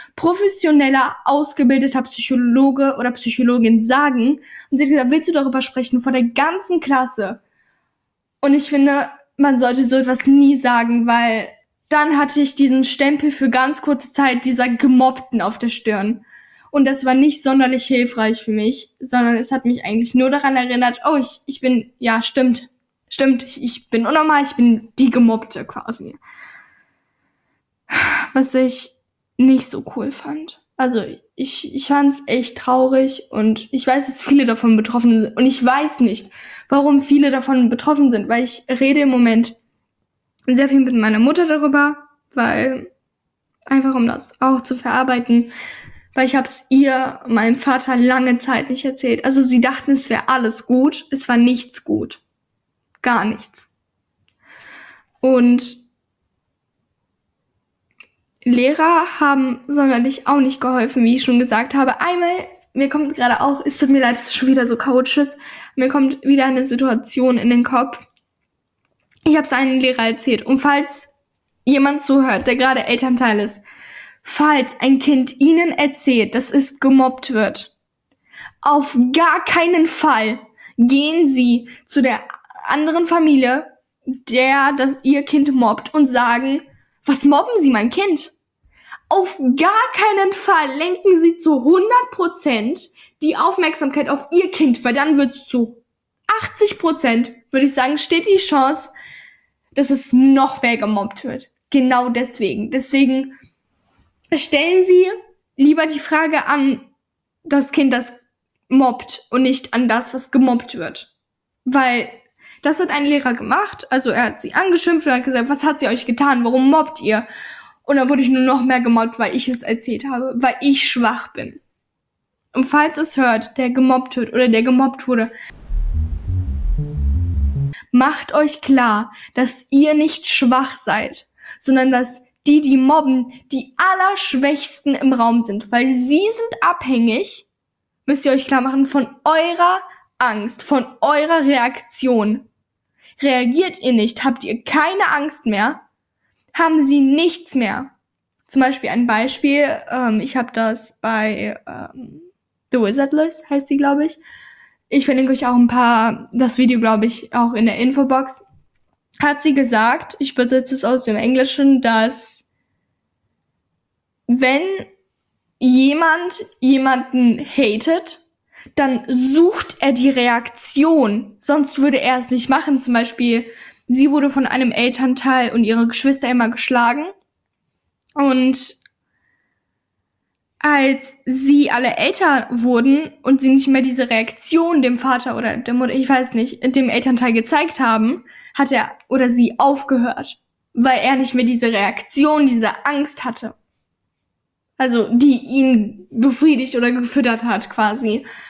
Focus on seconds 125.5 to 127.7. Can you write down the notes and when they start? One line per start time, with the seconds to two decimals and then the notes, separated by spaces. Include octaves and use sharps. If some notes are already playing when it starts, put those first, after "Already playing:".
125.70 D1
125.94 D#2
126.10 G1
126.28 F#2
126.46 C2
126.61 E1
126.78 D3
126.97 C#2
127.14 F2
127.34 C#2
127.55 C#3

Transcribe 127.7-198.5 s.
macht euch klar, dass ihr nicht schwach seid, sondern dass die, die mobben, die allerschwächsten im Raum sind, weil sie sind abhängig, müsst ihr euch klar machen, von eurer Angst, von eurer Reaktion. Reagiert ihr nicht, habt ihr keine Angst mehr, haben sie nichts mehr. Zum Beispiel ein Beispiel, ähm, ich habe das bei ähm, The Wizardless, heißt sie, glaube ich. Ich verlinke euch auch ein paar, das Video, glaube ich, auch in der Infobox. Hat sie gesagt, ich übersetze es aus dem Englischen, dass wenn jemand jemanden hatet, dann sucht er die Reaktion. Sonst würde er es nicht machen. Zum Beispiel, sie wurde von einem Elternteil und ihre Geschwister immer geschlagen. Und als sie alle älter wurden und sie nicht mehr diese Reaktion dem Vater oder der Mutter, ich weiß nicht, dem Elternteil gezeigt haben, hat er oder sie aufgehört, weil er nicht mehr diese Reaktion, diese Angst hatte. Also die ihn befriedigt oder gefüttert hat quasi.